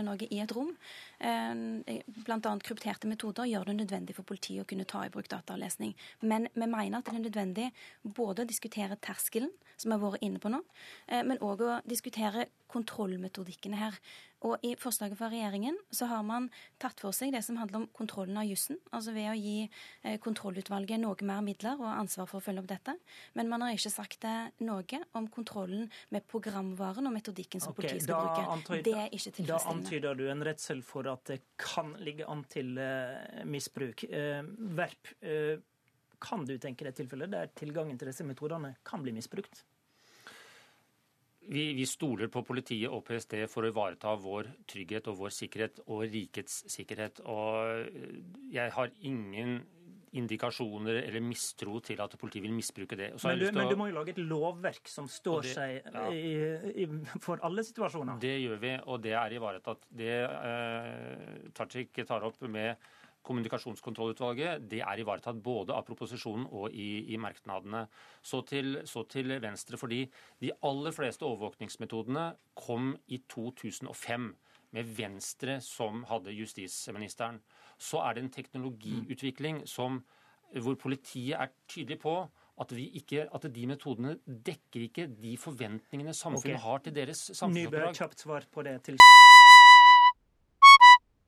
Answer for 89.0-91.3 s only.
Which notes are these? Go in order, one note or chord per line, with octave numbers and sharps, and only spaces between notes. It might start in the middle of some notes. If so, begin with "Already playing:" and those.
Already playing: B5
C#6
B5